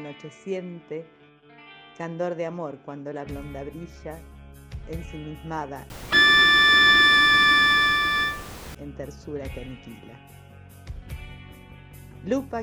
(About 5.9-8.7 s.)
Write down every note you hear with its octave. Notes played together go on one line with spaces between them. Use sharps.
D6 A6